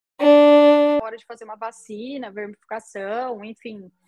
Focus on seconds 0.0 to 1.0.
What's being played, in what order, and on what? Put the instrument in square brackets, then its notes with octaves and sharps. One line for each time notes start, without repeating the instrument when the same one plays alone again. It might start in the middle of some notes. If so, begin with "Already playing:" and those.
[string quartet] D4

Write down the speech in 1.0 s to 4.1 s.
hora de fazer uma vacina, vermificação, enfim,